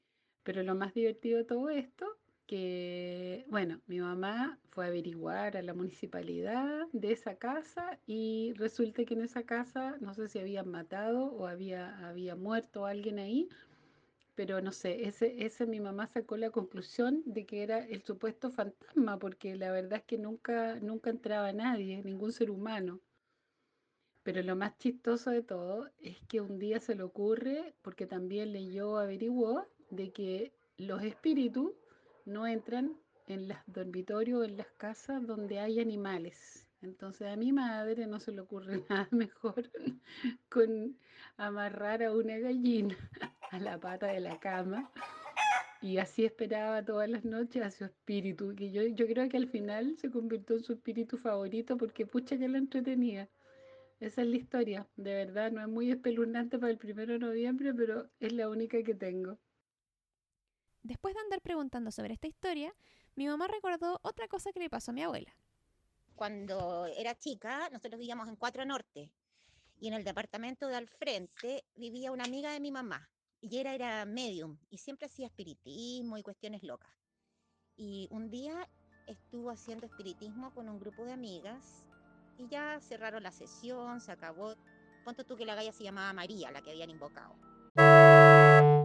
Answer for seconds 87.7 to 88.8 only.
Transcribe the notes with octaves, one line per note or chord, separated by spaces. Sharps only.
D3 E4 C#5 E5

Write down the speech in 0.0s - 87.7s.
Pero lo más divertido de todo esto que, bueno, mi mamá fue a averiguar a la municipalidad de esa casa y resulta que en esa casa, no sé si habían matado o había, había muerto alguien ahí, pero no sé, ese, ese mi mamá sacó la conclusión de que era el supuesto fantasma, porque la verdad es que nunca, nunca entraba nadie, ningún ser humano. Pero lo más chistoso de todo es que un día se le ocurre, porque también leyó, averiguó, de que los espíritus no entran en los dormitorios o en las casas donde hay animales. Entonces a mi madre no se le ocurre nada mejor con amarrar a una gallina a la pata de la cama y así esperaba todas las noches a su espíritu, que yo, yo creo que al final se convirtió en su espíritu favorito porque pucha que la entretenía. Esa es la historia, de verdad, no es muy espeluznante para el primero de noviembre, pero es la única que tengo. Después de andar preguntando sobre esta historia, mi mamá recordó otra cosa que le pasó a mi abuela. Cuando era chica, nosotros vivíamos en Cuatro Norte y en el departamento de al frente vivía una amiga de mi mamá y ella era medium y siempre hacía espiritismo y cuestiones locas. Y un día estuvo haciendo espiritismo con un grupo de amigas y ya cerraron la sesión, se acabó. Ponto tú que la galla se llamaba María, la que habían invocado.